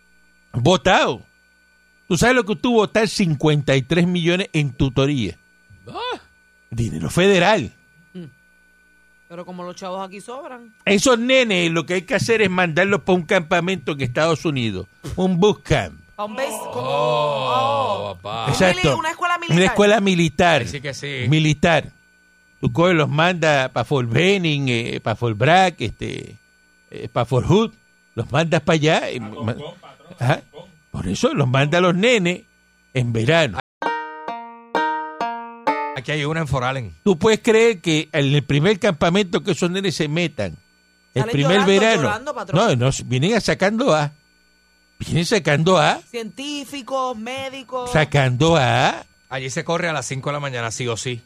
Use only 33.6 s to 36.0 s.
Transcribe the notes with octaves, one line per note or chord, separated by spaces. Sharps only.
D#4 A#4
A#3
D#4 A#4
A#3
D4 A4 D#5